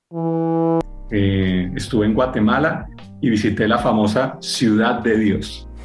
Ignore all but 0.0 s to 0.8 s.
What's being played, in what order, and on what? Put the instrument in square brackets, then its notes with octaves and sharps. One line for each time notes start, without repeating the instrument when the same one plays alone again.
[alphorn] E3